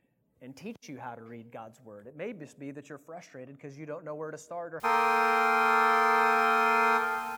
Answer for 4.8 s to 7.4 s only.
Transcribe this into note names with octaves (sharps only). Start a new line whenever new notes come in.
A#3 A4 A#4 G5 C6 D#6